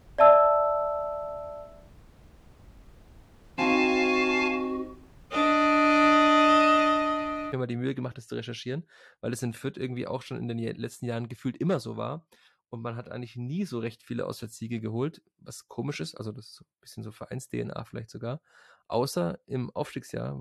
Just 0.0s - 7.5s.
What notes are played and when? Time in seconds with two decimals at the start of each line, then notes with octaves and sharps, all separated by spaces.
0.18 D5 E5 A5 E6
3.58 C4 D#4 F#4 F5 G#5 A5
5.32 D4 D#5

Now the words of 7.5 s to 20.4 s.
mir mal die Mühe gemacht, das zu recherchieren, weil es in Fürth irgendwie auch schon in den letzten Jahren gefühlt immer so war. Und man hat eigentlich nie so recht viele Auswärtssiege geholt, was komisch ist. Also das ist ein bisschen so Vereins-DNA vielleicht sogar. Außer im Aufstiegsjahr,